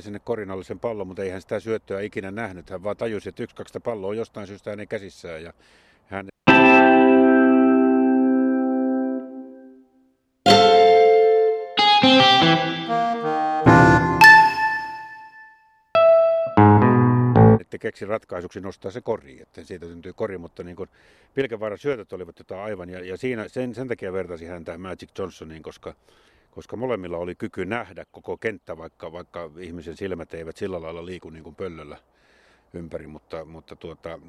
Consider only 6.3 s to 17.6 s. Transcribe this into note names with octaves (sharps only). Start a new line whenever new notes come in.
C4 E4 G4 A5
A4 C5 F5
G#4
C4
G4
E3
A#3
D#3
D#1 C3 E3 D4 F4
A5 A6
E5
G#2
B2
A1